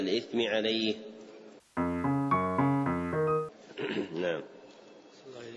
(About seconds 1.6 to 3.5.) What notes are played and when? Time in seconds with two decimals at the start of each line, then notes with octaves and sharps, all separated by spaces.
1.77 F2
2.04 C#3
2.31 F#2 C#6
2.58 C#3
2.86 F2
3.13 D#3
3.27 D#6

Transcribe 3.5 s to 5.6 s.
نعم.